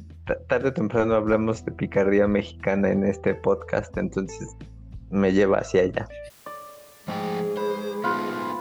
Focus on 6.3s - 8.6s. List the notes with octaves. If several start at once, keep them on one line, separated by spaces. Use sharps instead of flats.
D5
G#2 F3 G#3 A3 G#4 G5
B4 C5
A3 B3 D#4 F4 B4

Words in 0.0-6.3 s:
ta- tarde o temprano hablamos de picardía mexicana en este podcast, entonces me lleva hacia allá.